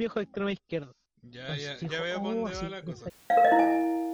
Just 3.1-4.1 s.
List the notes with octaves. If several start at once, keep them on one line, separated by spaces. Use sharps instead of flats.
F5
A#4
D#5
E4
G#5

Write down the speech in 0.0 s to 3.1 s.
viejo de extrema izquierda. Ya, ya, ya veo por "Oh, dónde va la cosa.